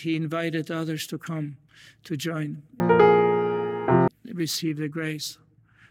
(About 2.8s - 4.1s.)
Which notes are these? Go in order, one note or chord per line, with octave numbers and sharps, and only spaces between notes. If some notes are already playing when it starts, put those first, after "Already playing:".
Already playing: A#2 F3
A#4
G#4
C3 F3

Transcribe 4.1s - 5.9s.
receive the grace.